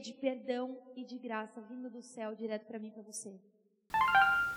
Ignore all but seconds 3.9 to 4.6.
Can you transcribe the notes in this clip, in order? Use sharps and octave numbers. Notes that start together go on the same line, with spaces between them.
A5
C6
F6
G5
F6